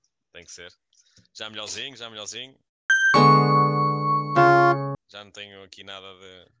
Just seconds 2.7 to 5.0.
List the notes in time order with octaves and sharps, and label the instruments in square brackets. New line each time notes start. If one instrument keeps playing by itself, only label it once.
[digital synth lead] G6
[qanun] D3 G#3 B3 [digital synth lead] C#6
[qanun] C#3 [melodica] F4